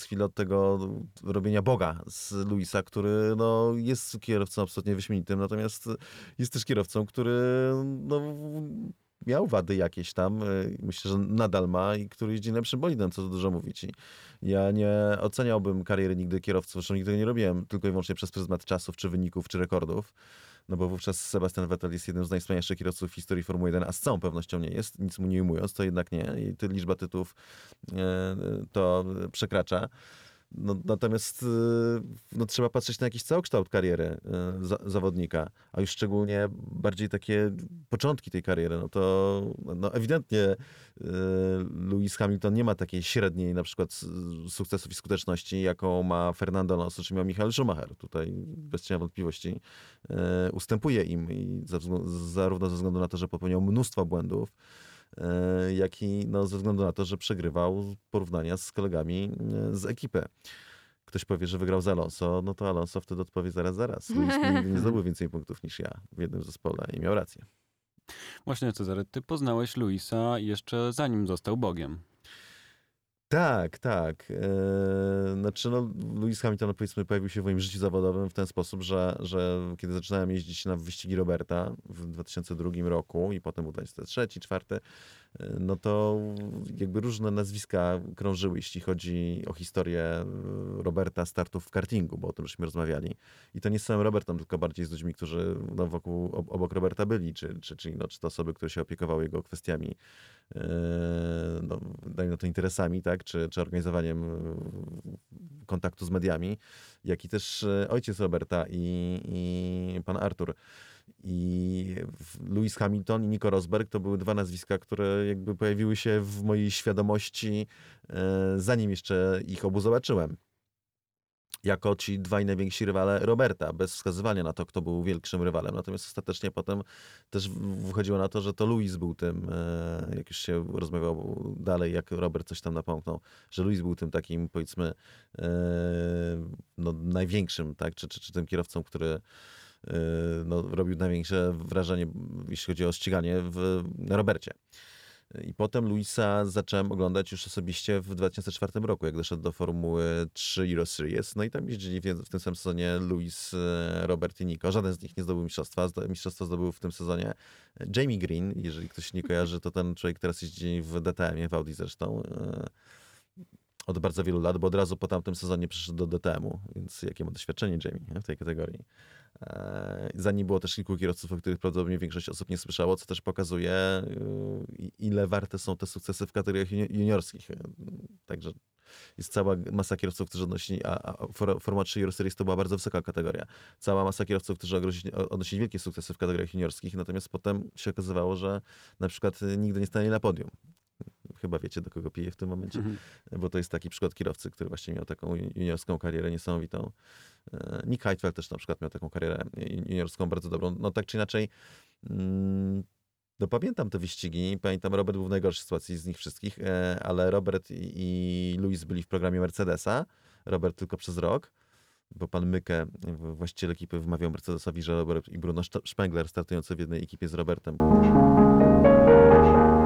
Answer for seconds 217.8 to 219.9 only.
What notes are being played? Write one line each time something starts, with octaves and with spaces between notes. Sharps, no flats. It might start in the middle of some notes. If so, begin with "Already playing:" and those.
Already playing: D#2
G#3
C#3
G#3
D#2 D#5
D#2 C#5
D#2 A#4
D#2 G#4
D#2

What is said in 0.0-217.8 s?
chwilę od tego robienia Boga z Luisa, który no, jest kierowcą absolutnie wyśmienitym, natomiast jest też kierowcą, który no, miał wady jakieś tam, y, myślę, że nadal ma i który jeździ lepszym bolidem, co dużo mówić. I ja nie oceniałbym kariery nigdy kierowców, zresztą nigdy nie robiłem tylko i wyłącznie przez pryzmat czasów, czy wyników, czy rekordów no bo wówczas Sebastian Vettel jest jednym z najwspanialszych kierowców w historii Formuły 1, a z całą pewnością nie jest, nic mu nie ujmując, to jednak nie i liczba tytułów e, to przekracza. No, natomiast no, trzeba patrzeć na jakiś całokształt kariery za, zawodnika, a już szczególnie bardziej takie początki tej kariery. No to no, ewidentnie Lewis Hamilton nie ma takiej średniej na przykład sukcesów i skuteczności, jaką ma Fernando Alonso, czy miał Michael Schumacher. Tutaj bez cienia wątpliwości ustępuje im i zarówno ze względu na to, że popełniał mnóstwo błędów, jak i no, ze względu na to, że przegrywał porównania z kolegami e, z ekipy. Ktoś powie, że wygrał z Alonso, no to Alonso wtedy odpowie zaraz, zaraz. Luis nigdy nie zdobył więcej punktów niż ja w jednym zespole i miał rację. Właśnie, Cezary, ty poznałeś Luisa jeszcze zanim został Bogiem. Tak, tak. Eee, znaczy, no, Lewis Hamilton, powiedzmy, pojawił się w moim życiu zawodowym w ten sposób, że, że kiedy zaczynałem jeździć na wyścigi Roberta w 2002 roku i potem był 2003, 2004, no to jakby różne nazwiska krążyły, jeśli chodzi o historię Roberta startów w kartingu, bo o tym żeśmy rozmawiali. I to nie z samym Robertem, tylko bardziej z ludźmi, którzy no, wokół, obok Roberta byli, czy, czy, czy, no, czy to osoby, które się opiekowały jego kwestiami, no, dajmy to interesami, tak, czy, czy organizowaniem kontaktu z mediami, jak i też e, ojciec Roberta i, i pan Artur. I Lewis Hamilton i Nico Rosberg to były dwa nazwiska, które jakby pojawiły się w mojej świadomości, zanim jeszcze ich obu zobaczyłem jako ci dwaj najwięksi rywale Roberta, bez wskazywania na to, kto był większym rywalem. Natomiast ostatecznie potem też wychodziło na to, że to Louis był tym, e, jak już się rozmawiał dalej, jak Robert coś tam napomknął, że Louis był tym takim, powiedzmy, e, no, największym, tak, czy, czy, czy tym kierowcą, który e, no, robił największe wrażenie, jeśli chodzi o ściganie w, Robercie. I potem Luisa zacząłem oglądać już osobiście w 2004 roku, jak doszedł do Formuły 3 Euro Series. No i tam jeździli w, tym samym sezonie Luis, e, Robert i Nico. Żaden z nich nie zdobył mistrzostwa. Mistrzostwo zdobył w tym sezonie Jamie Green. Jeżeli ktoś nie kojarzy, to ten człowiek teraz jeździ w DTM-ie, w Audi zresztą e, od bardzo wielu lat, bo od razu po tamtym sezonie przyszedł do DTM-u, więc jakie ma doświadczenie Jamie w tej kategorii. E, za nim było też kilku kierowców, o których prawdopodobnie większość osób nie słyszało, co też pokazuje, y, ile warte są te sukcesy w kategoriach juniorskich. E, także jest cała masa kierowców, którzy odnosili, a, a Forma 3 Euro Series to była bardzo wysoka kategoria. Cała masa kierowców, którzy odnosili wielkie sukcesy w kategoriach juniorskich, natomiast potem się okazywało, że na przykład nigdy nie stanie na podium chyba wiecie, do kogo piję w tym momencie, mhm. bo to jest taki przykład kierowcy, który właśnie miał taką juniorską karierę niesamowitą. E, Nick Heidfeld też na przykład miał taką karierę juniorską bardzo dobrą. No tak czy inaczej, mm, no pamiętam te wyścigi, pamiętam Robert był w najgorszej sytuacji z nich wszystkich, e, ale Robert i Louis byli w programie Mercedesa, Robert tylko przez rok bo pan Myke, właściciel ekipy, wmawiał Mercedesowi, że Robert i Bruno Spengler startujący w jednej ekipie z Robertem,